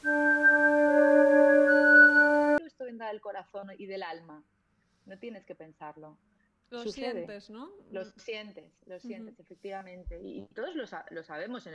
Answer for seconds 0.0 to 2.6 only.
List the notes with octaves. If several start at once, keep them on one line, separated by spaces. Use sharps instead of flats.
D4 G6
D4
C#5
D4
D4 F#6
D4